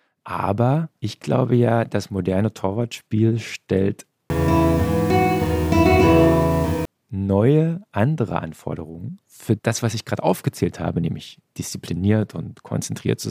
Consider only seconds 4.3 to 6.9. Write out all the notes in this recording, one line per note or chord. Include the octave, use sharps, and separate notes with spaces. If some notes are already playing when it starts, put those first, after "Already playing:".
Already playing: E2 C#3 E3
E4
G#2 E3
F#4
E2 D#3
E4
F#4
E2 C#3 E3 E4
D#3